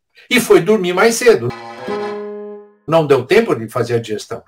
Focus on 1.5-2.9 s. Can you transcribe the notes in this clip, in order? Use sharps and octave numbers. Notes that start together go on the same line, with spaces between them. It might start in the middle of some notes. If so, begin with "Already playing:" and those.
Already playing: A2
B2
A2 G#3
A2